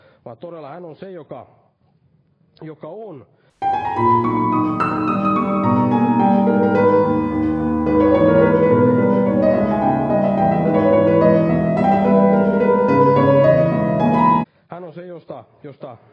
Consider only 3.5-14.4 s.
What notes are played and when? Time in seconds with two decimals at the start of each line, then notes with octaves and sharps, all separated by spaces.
3.62 G5
3.73 G#5
3.85 A#5
3.96 A#2 B5
4.24 B1 C#6
4.52 D#3 D#6
4.80 D#3 E6
5.08 G3 D#6
5.25 D#6
5.35 G3 C#6
5.63 B2 A#5
5.91 A#3 G#5
6.19 G3 G5
6.47 G#2 A#4
6.63 A#4
6.75 D#3 B4
7.03 D#2
7.31 D#2
7.59 D#2
7.86 G#1 B4
8.00 C#5
8.14 E3 C#5
8.28 A#4
8.38 A#4
8.42 G#3 B4
8.63 B4
8.70 B2 A#4
8.89 A#4
8.98 G3 B4
9.26 D#2 C#5
9.42 D#5
9.53 C#2 E5
9.70 G#5
9.81 C#3 G5
10.09 G3 D#5
10.23 E5
10.37 E2 G5
10.51 E5
10.65 G#2 B4
10.74 C#5
10.79 B4
10.93 E3 C#5
11.07 B4
11.21 E1 D#5
11.48 E1 E5
11.76 G3 E5
11.84 G5
11.91 E5
12.04 G3 B4
12.32 G#3 A#4
12.53 A#4
12.60 G#3 B4
12.88 C#3 B4
13.16 C#3 C#5
13.44 E2 D#5
13.72 E1 E5
14.00 A#3 G#5
14.14 B5
14.18 A#5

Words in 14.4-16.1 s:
Hän on se, josta, josta